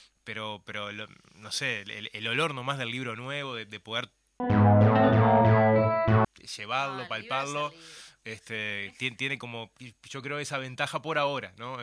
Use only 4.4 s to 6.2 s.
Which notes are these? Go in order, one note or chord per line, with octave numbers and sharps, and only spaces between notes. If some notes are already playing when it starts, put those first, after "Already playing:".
Already playing: B3
G#2
A2
C4
B3
A2 A#3
A2 E4
E4
A2 F#4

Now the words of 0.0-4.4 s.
pero, pero no sé, el, olor nomás del libro nuevo, de, poder